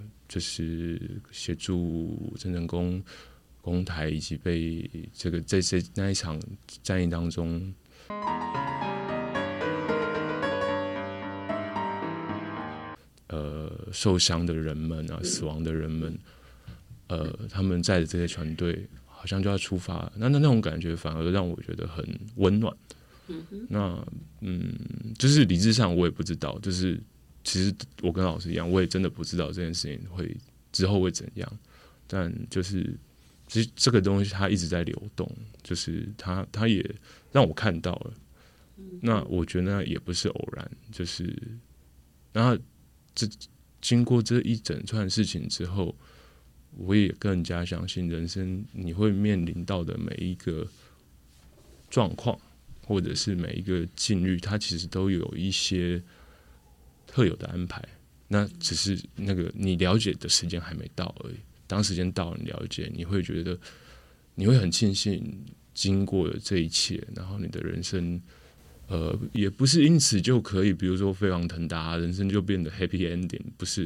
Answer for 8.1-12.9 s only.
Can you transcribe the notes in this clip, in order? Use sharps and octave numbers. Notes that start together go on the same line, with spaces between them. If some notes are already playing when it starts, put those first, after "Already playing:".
Already playing: G#3
B5
E2 A#5
A#5
C#3 B5
A#5
G3 G#5
E2 D#5
G2 C#5
D#3 B4
G#3 A#4
A#4
D#3 A#4
B4
G2 C#5
B4
C#5
G2
G2
G2
G#2 E5
G3 A#5
E3
G#2
D#2